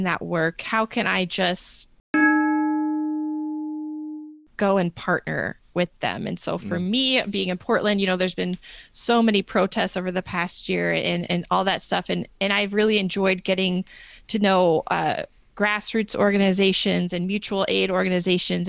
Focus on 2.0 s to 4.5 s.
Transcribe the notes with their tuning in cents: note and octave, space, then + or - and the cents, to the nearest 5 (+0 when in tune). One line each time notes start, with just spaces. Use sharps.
D#4 -30